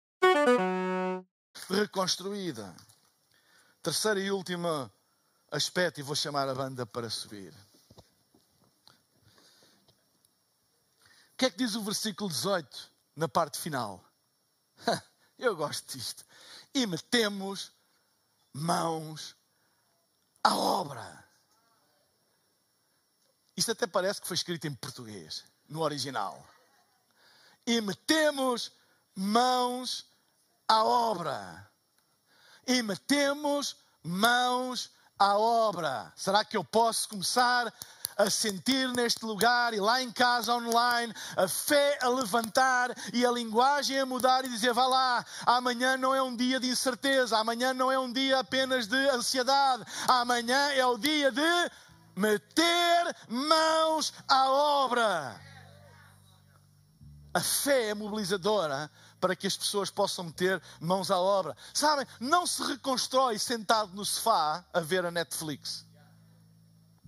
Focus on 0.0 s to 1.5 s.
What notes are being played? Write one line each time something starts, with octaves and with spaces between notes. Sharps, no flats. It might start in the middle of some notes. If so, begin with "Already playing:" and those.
F#4
D4
B3
F#3